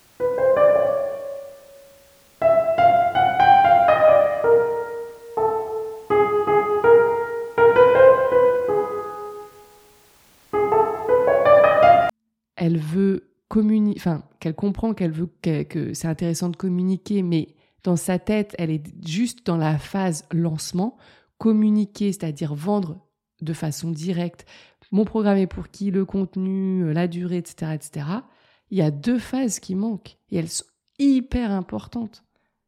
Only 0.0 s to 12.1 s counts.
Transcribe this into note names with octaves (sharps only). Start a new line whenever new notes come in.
B4
C5
D5
C#5
E5
F5
F#5
G5
F5
D#5
D5
A#4
A4
G#4
G#4
A#4
A#4
B4
C5
B4
G#4
G#4
A4
B4
C#5
D5
D#5
F5